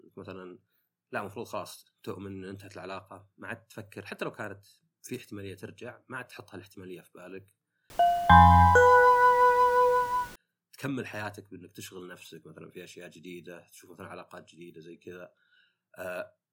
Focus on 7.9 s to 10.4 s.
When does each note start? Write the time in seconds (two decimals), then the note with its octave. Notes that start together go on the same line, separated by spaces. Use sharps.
7.99 F5
8.29 F2 G#5 B5 C6 G6
8.75 B4 F#6